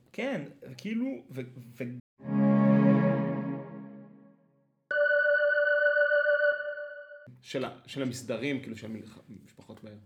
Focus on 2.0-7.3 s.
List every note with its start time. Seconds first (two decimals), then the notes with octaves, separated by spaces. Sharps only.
2.21 C#3 E3 G#3 A#3 C#4
4.91 D5 F#6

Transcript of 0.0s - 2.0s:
כן, כאילו, ו- ו-